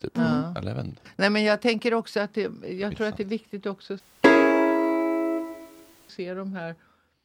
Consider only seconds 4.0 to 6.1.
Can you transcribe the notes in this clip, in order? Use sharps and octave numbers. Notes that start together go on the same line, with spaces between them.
C#4 E4 G#4 A#4